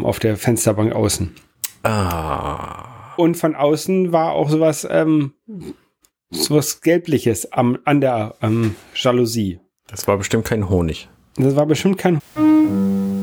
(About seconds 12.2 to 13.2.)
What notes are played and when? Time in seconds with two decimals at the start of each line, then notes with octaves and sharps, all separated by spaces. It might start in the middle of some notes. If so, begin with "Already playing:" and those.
12.37 D#4
12.69 G2